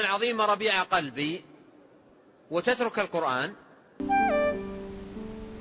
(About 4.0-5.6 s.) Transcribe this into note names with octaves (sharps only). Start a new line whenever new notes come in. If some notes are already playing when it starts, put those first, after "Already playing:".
Already playing: G3 C4 D4
G5
A3
D5
G3
A3